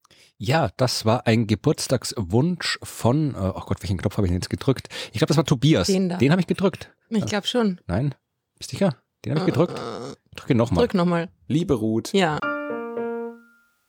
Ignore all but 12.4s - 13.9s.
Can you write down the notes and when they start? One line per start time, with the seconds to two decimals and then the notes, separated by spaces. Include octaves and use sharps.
12.42 D4 D6 F6
12.70 A#3
12.97 A#3